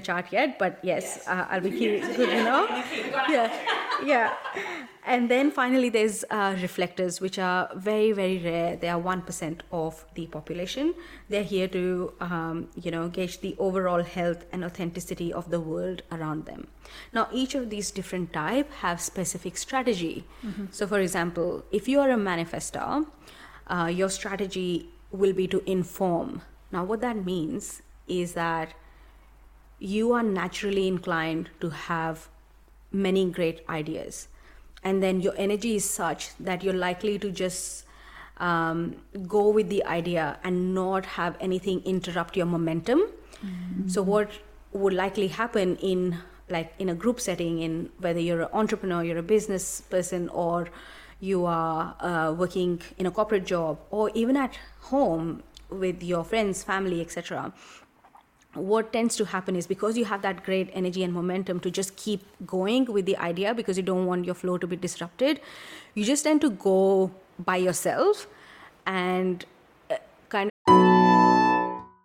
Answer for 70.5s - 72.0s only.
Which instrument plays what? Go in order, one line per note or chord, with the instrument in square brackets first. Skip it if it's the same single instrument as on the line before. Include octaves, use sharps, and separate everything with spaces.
[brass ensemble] B1 A5 [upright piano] F#3 [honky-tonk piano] B5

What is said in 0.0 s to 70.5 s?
chart yet, but yes, Uh, I'll be curious. Good, you know. Yeah, yeah. And then finally, there's uh, reflectors, which are very, very rare. They are one percent of the population. They're here to, um, you know, gauge the overall health and authenticity of the world around them. Now, each of these different type have specific strategy. So, for example, if you are a manifestor, uh, your strategy will be to inform. Now, what that means is that you are naturally inclined to have many great ideas, and then your energy is such that you're likely to just um, go with the idea and not have anything interrupt your momentum. So, what would likely happen in like in a group setting, in whether you're an entrepreneur, you're a business person, or you are uh, working in a corporate job, or even at home, with your friends, family, etc., what tends to happen is because you have that great energy and momentum to just keep going with the idea because you don't want your flow to be disrupted, you just tend to go by yourself and uh, kind